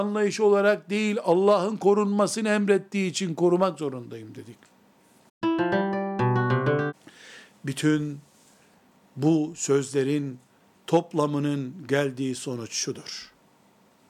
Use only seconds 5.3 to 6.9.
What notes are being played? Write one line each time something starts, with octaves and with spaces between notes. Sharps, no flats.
E4
F3
G3
D5
B2
F#4
C3
D3
G4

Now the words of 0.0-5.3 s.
anlayışı olarak değil Allah'ın korunmasını emrettiği için korumak zorundayım dedik.